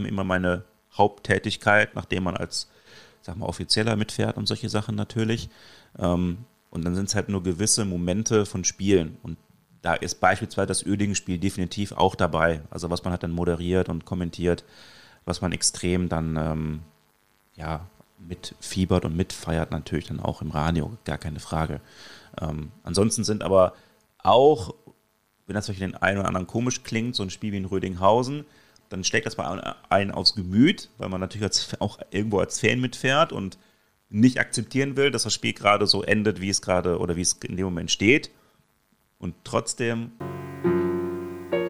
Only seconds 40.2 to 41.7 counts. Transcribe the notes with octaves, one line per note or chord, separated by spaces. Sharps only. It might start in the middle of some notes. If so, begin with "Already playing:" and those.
Already playing: F#2 C#3 F3
F#2 F3
F3 A#4 C#5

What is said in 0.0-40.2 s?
immer meine Haupttätigkeit, nachdem man als, sag mal, Offizieller mitfährt und solche Sachen natürlich. Ähm, und dann sind es halt nur gewisse Momente von Spielen. Und da ist beispielsweise das Ödingen-Spiel definitiv auch dabei. Also was man hat dann moderiert und kommentiert, was man extrem dann ähm, ja mitfiebert und mitfeiert natürlich dann auch im Radio, gar keine Frage. Ähm, ansonsten sind aber auch, wenn das für den einen oder anderen komisch klingt, so ein Spiel wie in Rödinghausen, dann steckt das bei einen aufs Gemüt, weil man natürlich als, auch irgendwo als Fan mitfährt und nicht akzeptieren will, dass das Spiel gerade so endet, wie es gerade oder wie es in dem Moment steht Und trotzdem